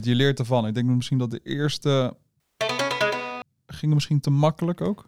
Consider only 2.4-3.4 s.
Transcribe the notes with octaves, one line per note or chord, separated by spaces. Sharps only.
A3
B3
C#4
B3
G#3
B3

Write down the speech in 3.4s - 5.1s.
Ging misschien te makkelijk ook.